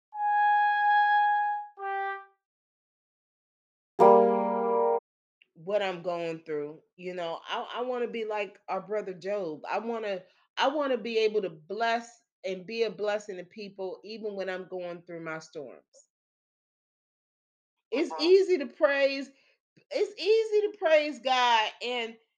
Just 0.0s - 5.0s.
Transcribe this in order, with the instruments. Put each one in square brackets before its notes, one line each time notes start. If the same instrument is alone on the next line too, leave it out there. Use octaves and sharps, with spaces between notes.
[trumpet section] G#5
G4
[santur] G3 A#3 G#4